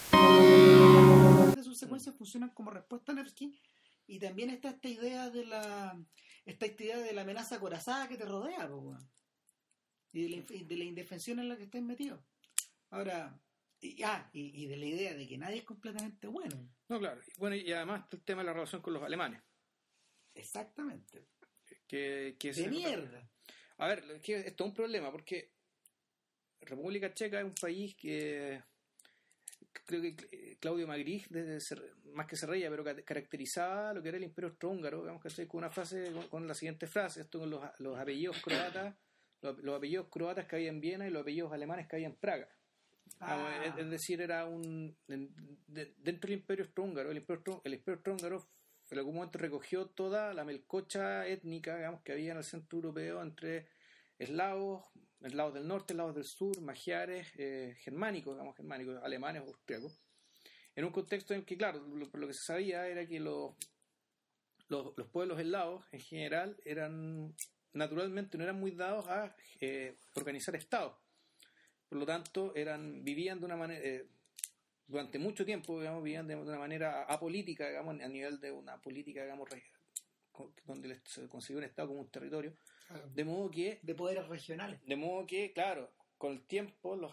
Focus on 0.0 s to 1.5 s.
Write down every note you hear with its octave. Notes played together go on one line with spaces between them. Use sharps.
C#2 F#3 G3 C#4 D#4 F#4 C6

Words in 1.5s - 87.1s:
de sus secuencias funcionan como respuesta a Nevsky y también está esta idea de la esta idea de la amenaza acorazada que te rodea, po, y de la, de indefensión en la que estás metido. Ahora, y, ah, y, y de la idea de que nadie es completamente bueno. No, claro. Bueno, y además está el tema de la relación con los alemanes. Exactamente. Que, que De mierda. A ver, es que esto es un problema porque República Checa es un país que creo que eh, Claudio Magri, desde más que se reía, pero ca- caracterizaba lo que era el imperio austrohúngaro, digamos que con una frase, con, la siguiente frase, esto con los, los apellidos croatas, los, los apellidos croatas que había en Viena y los apellidos alemanes que había en Praga. Ah. Es, es decir, era un en- de- dentro del imperio austrohúngaro, el imperio, el imperio austrohúngaro en algún momento recogió toda la melcocha étnica digamos, que había en el centro europeo entre eslavos, eslavos del norte, eslavos del sur, magiares, eh, germánicos, digamos, germánicos, alemanes, austriacos, en un contexto en que, claro, lo, lo que se sabía era que los, los, los pueblos eslavos en general eran naturalmente no eran muy dados a eh, organizar estados. Por lo tanto, eran vivían de una manera eh, durante mucho tiempo, digamos, vivían de una manera apolítica, digamos, a nivel de una política, digamos, donde se considera un estado como un territorio, de modo que de poderes regionales. de modo que, claro, con el tiempo los